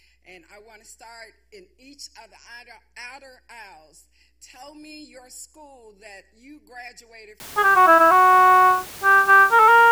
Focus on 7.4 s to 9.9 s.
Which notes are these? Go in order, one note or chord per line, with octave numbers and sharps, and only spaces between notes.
G#4
G4
F#4
E4
E4
F#4
G4
G4
A#4
A4
A#4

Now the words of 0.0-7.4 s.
And I want to start in each of the outer, outer aisles. Tell me your school that you graduated